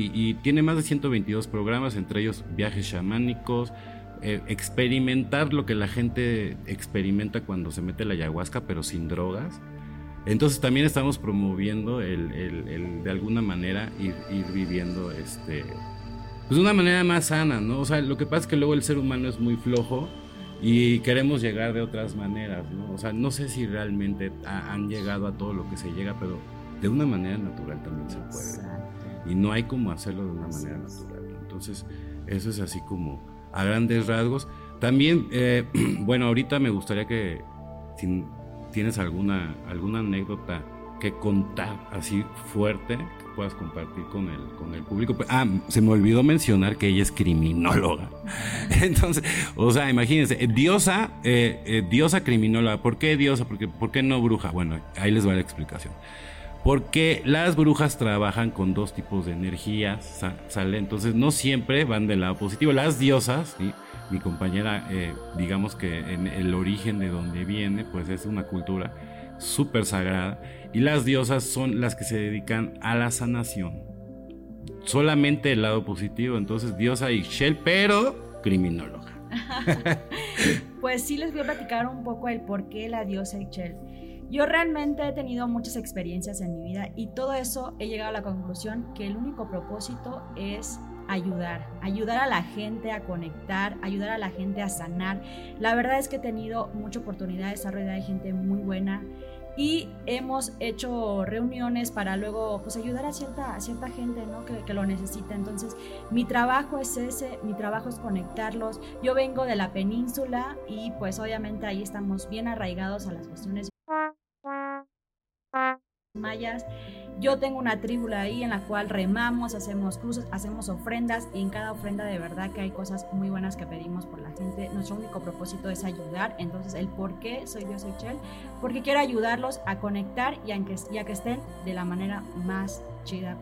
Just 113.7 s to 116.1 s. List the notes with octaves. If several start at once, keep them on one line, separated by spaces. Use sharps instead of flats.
D#4
C#4
C4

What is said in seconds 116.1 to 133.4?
mayas. Yo tengo una tribula ahí en la cual remamos, hacemos cruces, hacemos ofrendas y en cada ofrenda de verdad que hay cosas muy buenas que pedimos por la gente. Nuestro único propósito es ayudar. Entonces, el por qué soy Dios Chel, porque quiero ayudarlos a conectar y a, que, que estén de la manera más chida